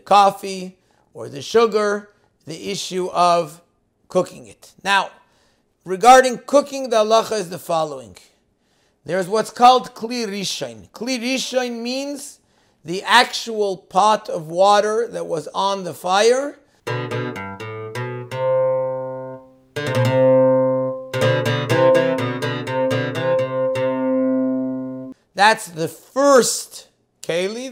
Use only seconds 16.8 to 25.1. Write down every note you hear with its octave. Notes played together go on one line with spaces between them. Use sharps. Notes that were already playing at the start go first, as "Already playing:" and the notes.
B2 D3
B2 D3
G2
A2
B2
C3
D3
C3
B2
C3
C3
B2 D3
B2 D3
C3 E3
C3 E3
B2 D3
B2 D3
C3
B2 D3
C3 E3
C3
C3